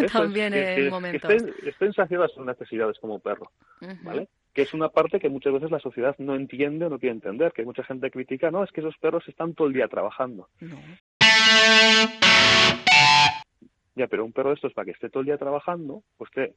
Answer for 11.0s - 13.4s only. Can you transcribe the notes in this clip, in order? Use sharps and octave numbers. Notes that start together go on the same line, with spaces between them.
A3
F#3 A3
F#5 A5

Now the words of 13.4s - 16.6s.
Ya, pero un perro de estos, para que esté todo el día trabajando, o esté